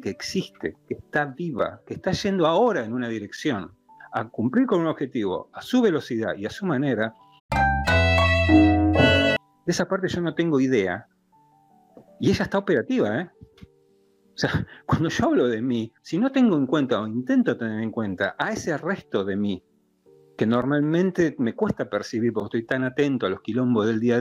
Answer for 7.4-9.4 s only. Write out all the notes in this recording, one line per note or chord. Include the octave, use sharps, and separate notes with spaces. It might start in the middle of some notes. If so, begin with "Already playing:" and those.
C#2 D4 G5
F2 G#3 B3 E5 F#5
C#6
G#2
F#1 A4 C#5 E5 F#6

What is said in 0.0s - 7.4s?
que existe, que está viva, que está yendo ahora en una dirección, a cumplir con un objetivo, a su velocidad y a su manera,